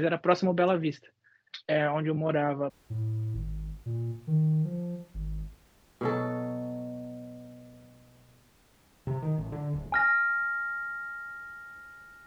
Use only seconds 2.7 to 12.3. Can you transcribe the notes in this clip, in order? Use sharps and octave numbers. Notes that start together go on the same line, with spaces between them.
A2
G#1
A#2
D#3
F3
G#1
B2 F#3 A4
C3
D#3
A1
D3
D1
G#5 F6 A#6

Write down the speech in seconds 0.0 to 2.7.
era próximo ao Bela Vista é, onde eu morava.